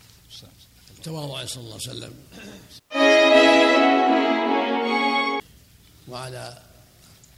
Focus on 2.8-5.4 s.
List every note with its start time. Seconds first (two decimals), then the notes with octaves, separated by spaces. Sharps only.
2.95 C#4 E4 G#4 D#5
3.33 B3 E4 G#4 E5
3.71 C#4 F#4
4.08 A#3 E4 G#4
4.46 A#3 C#4 F#4
4.84 C#4 G#4 C#6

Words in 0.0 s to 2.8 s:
تواضع صلى الله عليه وسلم